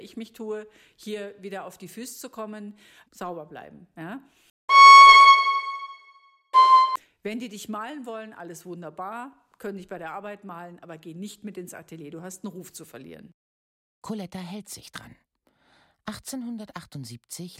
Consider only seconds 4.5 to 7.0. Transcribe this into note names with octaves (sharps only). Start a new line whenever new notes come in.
C#6
C6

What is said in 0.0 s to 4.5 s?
ich mich tue, hier wieder auf die Füße zu kommen, sauber bleiben. Ja?